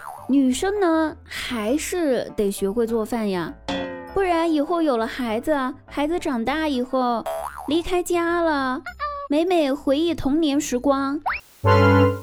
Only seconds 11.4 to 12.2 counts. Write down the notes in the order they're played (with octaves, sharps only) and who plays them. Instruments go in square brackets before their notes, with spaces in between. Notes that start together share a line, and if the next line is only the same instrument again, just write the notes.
[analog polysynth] G2 C#4 A4 B4 C6 F6